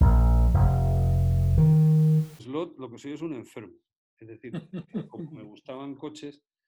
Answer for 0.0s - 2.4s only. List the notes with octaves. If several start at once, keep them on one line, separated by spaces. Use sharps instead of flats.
A#1
F1
D#3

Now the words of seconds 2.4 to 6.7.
slot lo que soy es un enfermo. Es decir, como me gustaban coches,